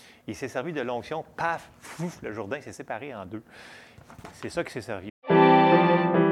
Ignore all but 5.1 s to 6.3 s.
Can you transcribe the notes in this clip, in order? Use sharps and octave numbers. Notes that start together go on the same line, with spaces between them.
E3 G3 C4 G4 D5 A5
F3
E3 G3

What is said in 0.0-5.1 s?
Il s'est servi de l'onction, paf, fouf, le Jourdain s'est séparé en deux. C'est ça qui s'est servi.